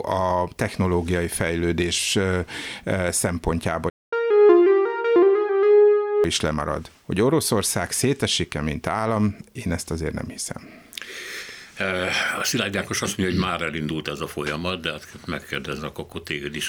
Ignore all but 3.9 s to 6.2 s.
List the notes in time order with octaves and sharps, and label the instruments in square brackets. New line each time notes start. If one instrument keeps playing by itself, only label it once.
[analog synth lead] A#4
G#4
F4
G4
A#4
A#4
F4
G4
G#4
G4
G#4